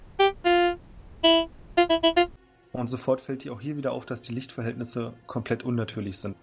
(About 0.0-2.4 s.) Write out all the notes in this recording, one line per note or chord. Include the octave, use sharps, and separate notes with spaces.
G4
F4
E4
F4
E4
E4
F4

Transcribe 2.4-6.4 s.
und sofort fällt dir auch hier wieder auf, dass die Lichtverhältnisse komplett unnatürlich sind.